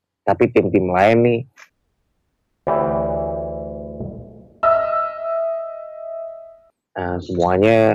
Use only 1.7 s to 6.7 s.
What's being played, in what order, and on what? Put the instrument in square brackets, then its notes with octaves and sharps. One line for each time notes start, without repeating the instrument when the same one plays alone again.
[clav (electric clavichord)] D2 E3 G4 C#5 G#5
[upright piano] D#5 E5 E6 F6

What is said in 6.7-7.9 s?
eh, semuanya